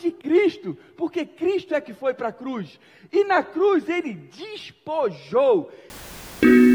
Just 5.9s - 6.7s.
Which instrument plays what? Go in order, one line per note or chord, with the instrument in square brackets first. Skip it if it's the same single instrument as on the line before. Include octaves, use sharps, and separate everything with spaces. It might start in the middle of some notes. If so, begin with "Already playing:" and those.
[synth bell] B3 D#4 F#4